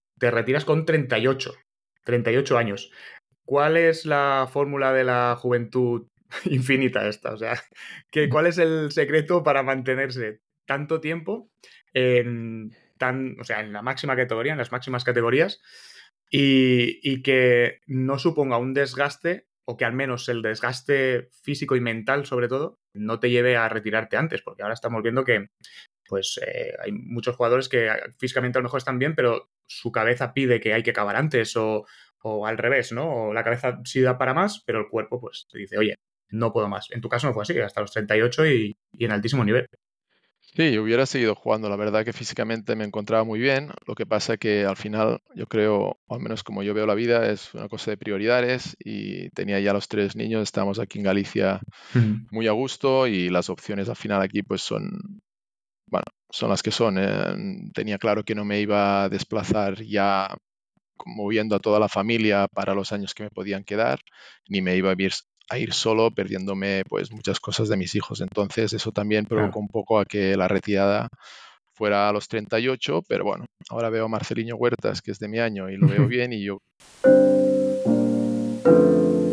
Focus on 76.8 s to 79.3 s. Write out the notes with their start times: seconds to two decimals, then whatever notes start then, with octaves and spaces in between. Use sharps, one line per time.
77.04 G2 D3 G3 C4 C5
77.85 A#2 G3 A#3 D4
78.65 F#2 D3 F3 A3 C4 B4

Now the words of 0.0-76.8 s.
te retiras con 38, 38 años. ¿Cuál es la fórmula de la juventud infinita esta? O sea, ¿qué, ¿cuál es el secreto para mantenerse tanto tiempo en, tan, o sea, en la máxima categoría, en las máximas categorías, y, y que no suponga un desgaste o que al menos el desgaste físico y mental, sobre todo, no te lleve a retirarte antes, porque ahora estamos viendo que pues eh, hay muchos jugadores que físicamente a lo mejor están bien, pero su cabeza pide que hay que acabar antes o, o al revés, ¿no? O la cabeza sí da para más, pero el cuerpo pues te dice, oye, no puedo más. En tu caso no fue así, hasta los 38 y, y en altísimo nivel. Sí, yo hubiera seguido jugando. La verdad que físicamente me encontraba muy bien. Lo que pasa que al final, yo creo, o al menos como yo veo la vida, es una cosa de prioridades. Y tenía ya los tres niños, estamos aquí en Galicia muy a gusto y las opciones al final aquí pues son, bueno, son las que son. Eh. Tenía claro que no me iba a desplazar ya moviendo a toda la familia para los años que me podían quedar, ni me iba a ir a ir solo perdiéndome pues muchas cosas de mis hijos. Entonces eso también provocó un poco a que la retirada fuera a los 38, pero bueno, ahora veo a Marceliño Huertas, que es de mi año, y lo veo bien y yo